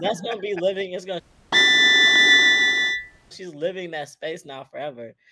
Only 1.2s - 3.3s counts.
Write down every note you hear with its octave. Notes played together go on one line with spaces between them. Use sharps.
A6 B6